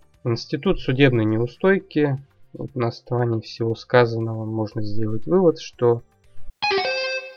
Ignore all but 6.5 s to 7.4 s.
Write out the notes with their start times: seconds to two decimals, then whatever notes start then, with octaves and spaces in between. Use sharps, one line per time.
6.64 G#5
6.71 G4
6.78 F#5
6.85 C5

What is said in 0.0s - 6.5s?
Институт судебной неустойки вот на основании всего сказанного можно сделать вывод, что